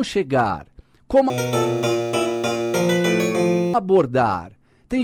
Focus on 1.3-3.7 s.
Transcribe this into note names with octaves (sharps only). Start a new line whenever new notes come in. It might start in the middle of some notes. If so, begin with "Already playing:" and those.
Already playing: B2
A#4
A#2 A4
A#2 F4
A#2 E4
A#2 F4
F3 A#4
B4
A2 B4
C#5
F3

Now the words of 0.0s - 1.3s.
chegar. Como